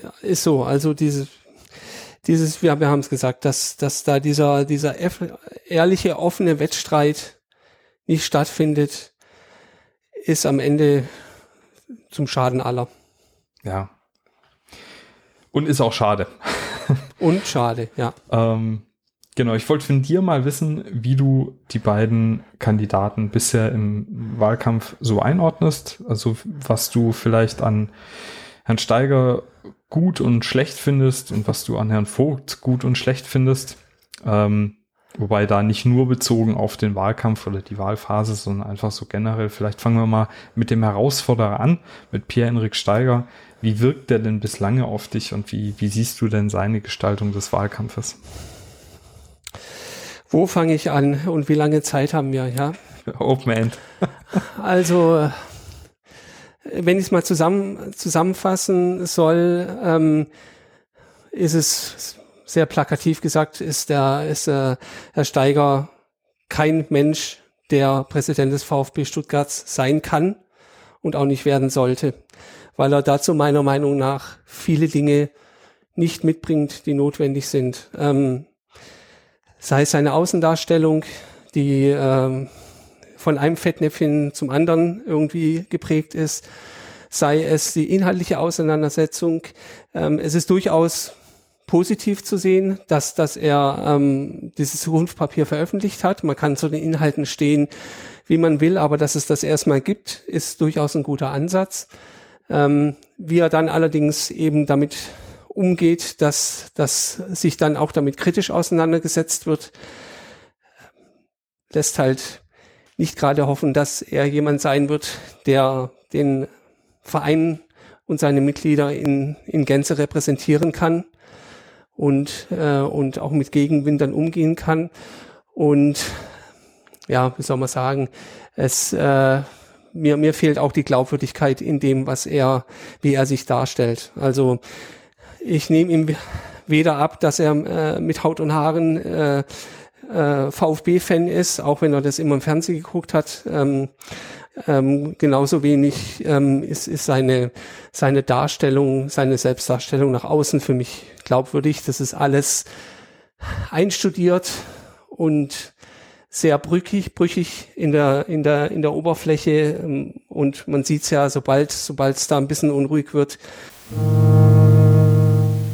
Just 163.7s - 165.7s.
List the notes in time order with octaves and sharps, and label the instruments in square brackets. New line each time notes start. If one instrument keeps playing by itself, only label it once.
[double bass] A2 D#3